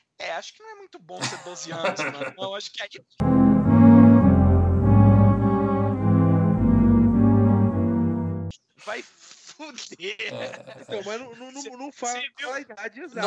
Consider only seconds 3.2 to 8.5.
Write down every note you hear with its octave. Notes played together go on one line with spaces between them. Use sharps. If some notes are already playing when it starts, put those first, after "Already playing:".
Already playing: F1 F2 E3 G#3 C4
G#2 E3 A#3 C#4
F1 F2 C3 G3
A#1 G#2 G3 C#4
G#2 G3 C#4
G#2 E3 G#3 C4
G#1 G2 E3 A#3
G#2 G3 A#3 C#4
G2 E3 A#3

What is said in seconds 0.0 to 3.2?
É, acho que não é muito bom ter 12 anos, mano. Não, acho que aí